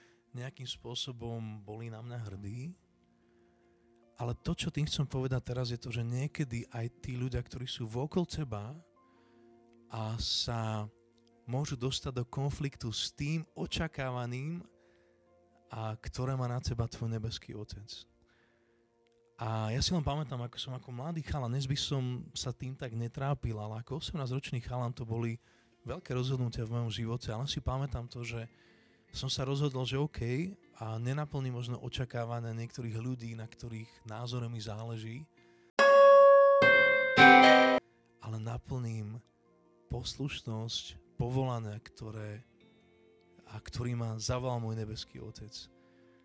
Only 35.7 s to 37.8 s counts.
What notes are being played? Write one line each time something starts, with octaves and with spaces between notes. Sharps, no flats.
C#5
C5
C4 G4 B4 F#5
D#5